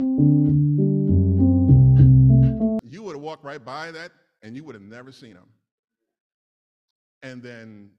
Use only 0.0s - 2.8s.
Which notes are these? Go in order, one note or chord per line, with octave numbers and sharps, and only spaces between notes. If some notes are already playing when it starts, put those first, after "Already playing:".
Already playing: C4
D3
D3
G3
F#2
C4
C2
C2
A3
A3